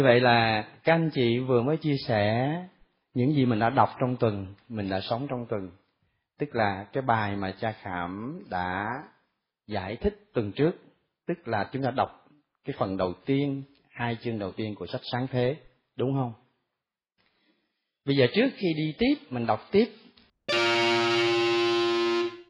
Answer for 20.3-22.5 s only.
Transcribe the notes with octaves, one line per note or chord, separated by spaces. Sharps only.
F4 D5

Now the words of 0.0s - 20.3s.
như vậy là các anh chị vừa mới chia sẻ những gì mình đã đọc trong tuần mình đã sống trong tuần. Tức là cái bài mà cha khảm đã giải thích tuần trước tức là chúng ta đọc cái phần đầu tiên hai chương đầu tiên của sách sáng thế đúng không? Bây giờ trước khi đi tiếp mình đọc tiếp